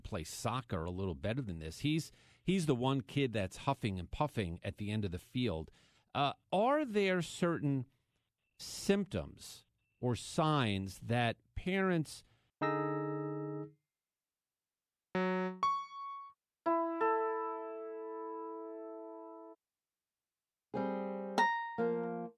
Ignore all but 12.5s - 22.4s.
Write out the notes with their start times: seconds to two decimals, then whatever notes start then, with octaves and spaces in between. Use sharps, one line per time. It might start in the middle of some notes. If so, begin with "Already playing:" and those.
12.61 D3 D#4 G#4 E6 A#6
15.15 F#3
15.63 C#6
16.66 E4
17.01 A4
20.74 G3 C4 G#4
21.38 A#5
21.78 F3 A#3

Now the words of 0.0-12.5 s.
play soccer a little better than this. He's he's the one kid that's huffing and puffing at the end of the field. Uh, are there certain symptoms or signs that parents